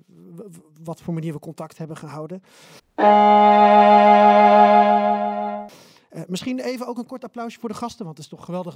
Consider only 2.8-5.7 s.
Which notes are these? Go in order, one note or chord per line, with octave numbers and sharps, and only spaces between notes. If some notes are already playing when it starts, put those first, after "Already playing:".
G#3 F5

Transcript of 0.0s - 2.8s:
w- w- wat voor manier we contact hebben gehouden.